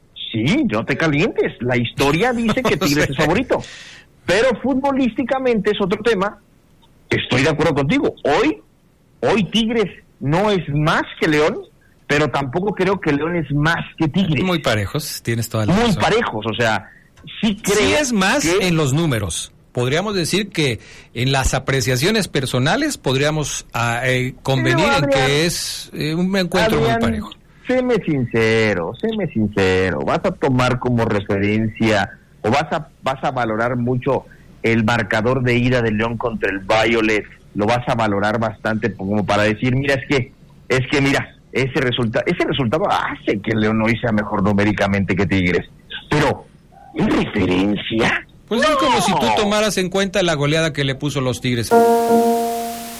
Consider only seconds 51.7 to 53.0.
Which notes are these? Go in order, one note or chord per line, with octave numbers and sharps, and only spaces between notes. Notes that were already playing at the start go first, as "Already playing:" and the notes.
A#3
A#3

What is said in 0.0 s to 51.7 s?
sí, no te calientes. La historia dice que Tigres es favorito. Pero futbolísticamente es otro tema. Estoy de acuerdo contigo. Hoy, hoy Tigres no es más que León, pero tampoco creo que León es más que Tigres. Muy parejos, tienes toda la Muy razón. parejos, o sea, sí creo Sí es más que- en los números. Podríamos decir que en las apreciaciones personales podríamos ah, eh, convenir en que es eh, un encuentro Adrián, muy parejo. Séme sincero, séme sincero. Vas a tomar como referencia o vas a, vas a valorar mucho el marcador de ida de León contra el Violet. Lo vas a valorar bastante como para decir, mira, es que, es que mira, ese resultado, ese resultado hace que León hoy sea mejor numéricamente que Tigres. Pero, ¿en referencia? Pues es como si tú tomaras en cuenta la goleada que le puso los Tigres